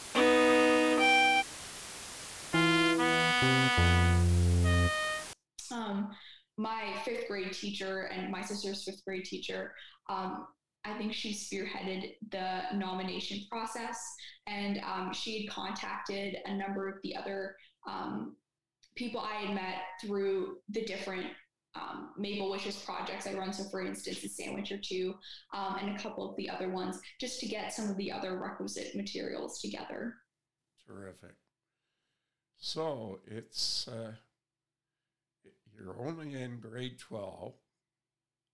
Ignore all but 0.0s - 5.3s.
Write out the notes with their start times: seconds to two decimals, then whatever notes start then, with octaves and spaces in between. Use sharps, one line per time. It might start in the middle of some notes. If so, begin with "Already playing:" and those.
0.15 B3 D#4
0.99 G5
2.54 E3 F4
3.00 B3
3.42 C3
3.78 F2
4.65 D#5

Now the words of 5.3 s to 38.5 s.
um, my fifth grade teacher and my sister's fifth grade teacher um, I think she spearheaded the nomination process, and um, she had contacted a number of the other um, people I had met through the different um, Maple Wishes projects I run. So, for instance, a sandwich or two, um, and a couple of the other ones, just to get some of the other requisite materials together. Terrific. So it's uh, you're only in grade twelve.